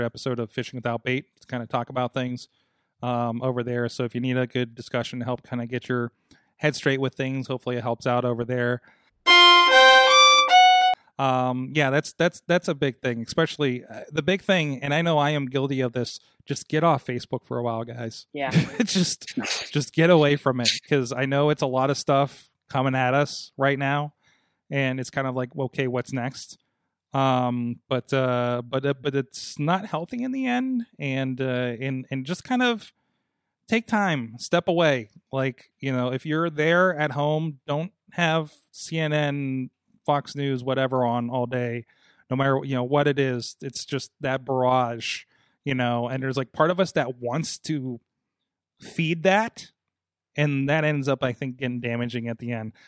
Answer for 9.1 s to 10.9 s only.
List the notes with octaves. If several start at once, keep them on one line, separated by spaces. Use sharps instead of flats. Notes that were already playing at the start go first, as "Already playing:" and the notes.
F4 C6
C5 G5
D6
F#5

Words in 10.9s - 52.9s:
Um, yeah, that's that's that's a big thing, especially uh, the big thing. And I know I am guilty of this. Just get off Facebook for a while, guys. Yeah. just just get away from it because I know it's a lot of stuff coming at us right now, and it's kind of like, okay, what's next? Um, but uh, but uh, but it's not healthy in the end, and uh, and and just kind of take time, step away. Like you know, if you're there at home, don't have CNN, Fox News, whatever on all day. No matter you know what it is, it's just that barrage, you know. And there's like part of us that wants to feed that and that ends up i think getting damaging at the end